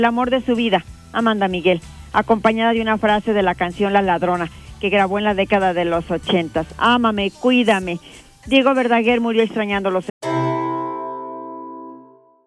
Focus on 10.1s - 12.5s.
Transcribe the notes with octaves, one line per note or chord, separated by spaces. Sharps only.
C3 E4 A4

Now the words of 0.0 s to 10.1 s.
el amor de su vida, Amanda Miguel, acompañada de una frase de la canción La Ladrona, que grabó en la década de los ochentas. Ámame, cuídame. Diego Verdaguer murió extrañando los